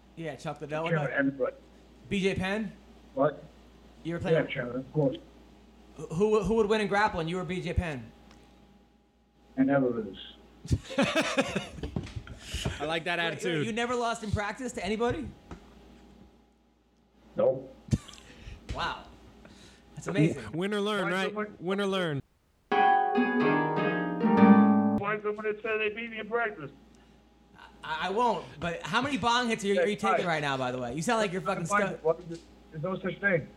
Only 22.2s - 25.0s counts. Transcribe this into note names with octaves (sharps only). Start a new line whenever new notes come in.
F#4 G#4 C#5 G5 B5 F#6
B3 G#4
D#3 D4 E4 G#4
F3 D#4 G#4
G3 A3 A#4
A2 G#3 C#4 E4 D5